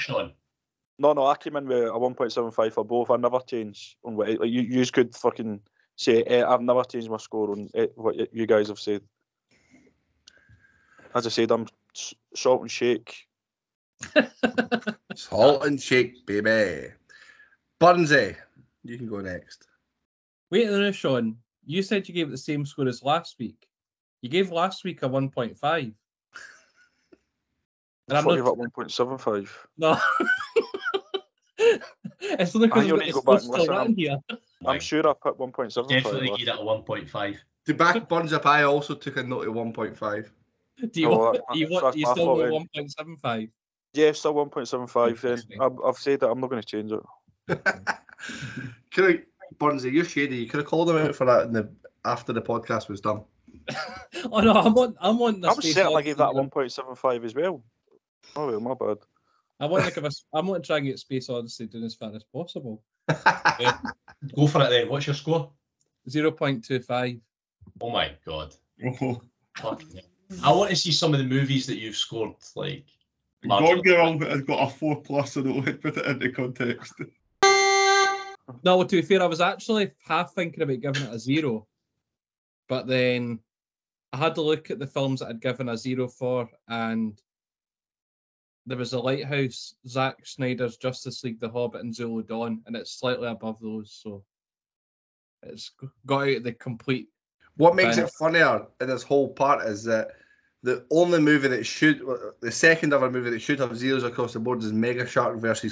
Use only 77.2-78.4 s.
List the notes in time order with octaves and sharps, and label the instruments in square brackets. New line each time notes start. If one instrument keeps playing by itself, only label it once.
[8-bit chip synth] G4 C7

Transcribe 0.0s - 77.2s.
Sean. No, no, I came in with a 1.75 for both. I never change on what like, you use good fucking say uh, I've never changed my score on uh, what you guys have said. As I said, I'm s- salt and shake. Salt and shake, baby. Burnsy, you can go next. Wait a minute, Sean. You said you gave it the same score as last week. You gave last week a 1.5. I And I'm thought you not- 1.75. No. it's only because you'll we've need got to go back still and listen. written here. I'm sure I put 1.7. Definitely last give it a 1.5. The back Burns up, I also took a note of 1.5. Do you, Oh, want, that- you, that's want, you my still want 1.75? Yeah, still 1.75 then. I've, I've said that I'm not going to change it. Could have, Burnsy, you're shady. You could have called him out for that in the, after the podcast was done. Oh no, I'm on. I'm on. The I'm space certain I odyssey gave that 1.75 as well. Oh well, my bad. I want to give us. I'm want to try and get Space Odyssey done as far as possible. Go for it then. What's your score? Zero point two five. Oh my god. Oh. I want to see some of the movies that you've scored. Like, Gone larger- Girl has got a four plus, so don't put it into context.